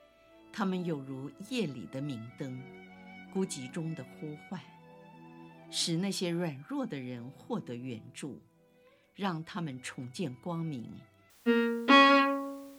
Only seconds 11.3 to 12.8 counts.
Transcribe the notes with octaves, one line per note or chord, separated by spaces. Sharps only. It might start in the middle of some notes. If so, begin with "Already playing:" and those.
A#3
C#4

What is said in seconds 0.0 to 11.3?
他们有如夜里的明灯，孤寂中的呼唤。使那些软弱的人获得援助，让他们重见光明，